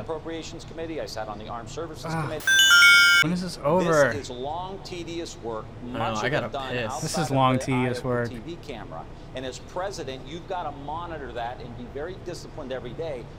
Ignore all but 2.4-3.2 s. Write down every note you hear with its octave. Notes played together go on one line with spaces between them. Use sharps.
G6
F#7
F6
C#7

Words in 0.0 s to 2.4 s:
Appropriations Committee. I sat on the Armed Services Ah, Committee.